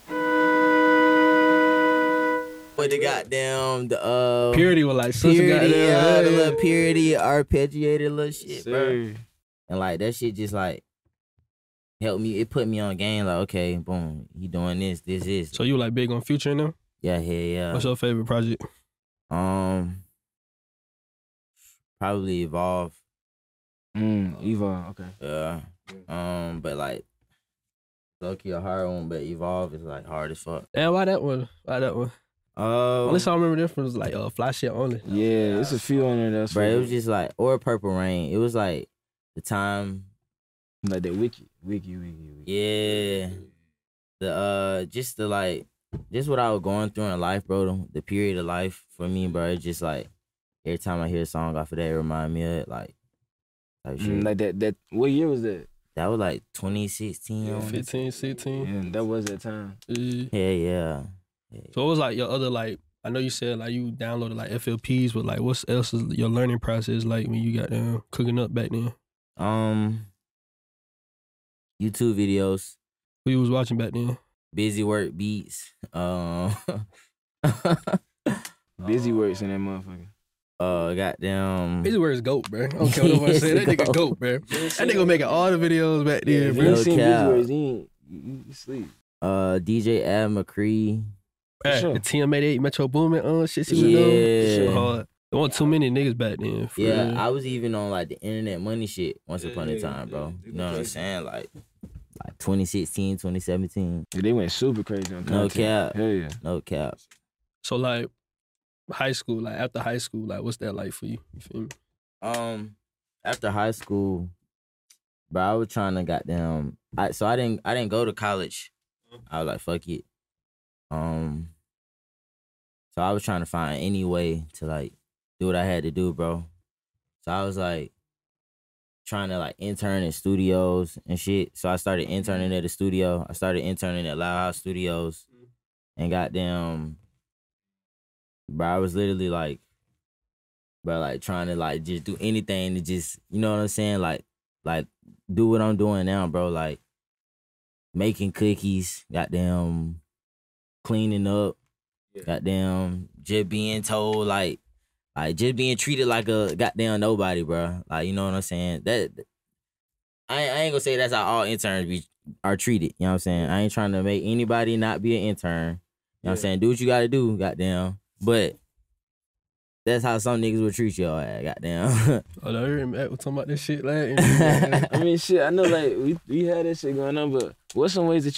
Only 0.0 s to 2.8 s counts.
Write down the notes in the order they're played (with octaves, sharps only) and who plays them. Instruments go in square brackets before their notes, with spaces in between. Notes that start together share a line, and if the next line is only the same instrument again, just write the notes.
[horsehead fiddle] D#4 B4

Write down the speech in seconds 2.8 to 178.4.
With the goddamn the uh Purity was like such a purity, goddamn. yeah, the little purity arpeggiated little shit, bro. And like that shit just like helped me. It put me on game. Like okay, boom, he doing this, this is. So you like big on Future now? yeah, yeah, yeah. What's your favorite project? Um, probably EVOL. Mm, Eva. Okay. Yeah. Um, but like, lucky key a hard one, but EVOL is like hard as fuck. And why that one? Why that one? Um, Only song I remember different was like uh, Fly Shit Only. Yeah, it's a few on there. That's bro, it was just like or Purple Reign. It was like the time. like that wiki, wiki, wiki, wiki. Yeah. The uh, just the like, just what I was going through in life, bro. The, the period of life for me, bro. It's just like every time I hear a song off of that, it remind me of it, like. Type shit. Mm, like that. That. What year was that? That was like 2016. Yeah, 15, 16. Yeah, that was that time. Yeah. Yeah, yeah. So what was like your other like? I know you said like you downloaded like FLPs, but like what else is your learning process like when you got down cooking up back then? Um, YouTube videos, Who you was watching back then? busy work beats. Um, Busy works in that motherfucker. Uh, goddamn. Busy Word is goat, bro. I don't care what nobody say. That nigga Goat. goat, bro. That nigga making all the videos back Yeah, then, bro. you No seen cap. busy works, ain't you, you sleep. Uh, DJ Ad McCree. Hey, sure. The TM88 Metro Boomin uh shit she was doing. Yeah. Shit hard. There wasn't too many niggas back then. For Yeah, real. I was even on like the internet money shit once upon a Yeah, time, bro. yeah, You know what I'm saying? Like, like 2016, 2017. Yeah, they went super crazy on that. No cap. Hell yeah. No cap. so like high school, like after high school, like what's that like for you? You feel me? Um, after high school, bro, I was trying to goddamn. I so I didn't I didn't go to college. I was like, fuck it. Um, so I was trying to find any way to like do what I had to do, bro. So I was like trying to like intern in studios and shit. So I started interning at the studio. I started interning at Loud House Studios, and goddamn, bro, I was literally like bro, like trying to like just do anything to just, you know what I'm saying? Like, like do what I'm doing now, bro. Like making cookies, goddamn cleaning up, Yeah. goddamn just being told like, like just being treated like a goddamn nobody, bro. Like, you know what I'm saying? That I, ain't- I ain't gonna say that's how all interns be are treated. You know what I'm saying? I ain't trying to make anybody not be an intern. You know what I'm saying? Do what you gotta do, goddamn. But that's how some niggas would treat y'all at, goddamn. Oh, no, you Matt was talking about this shit like I mean, shit. I know, like we we had that shit going on, but what's some ways that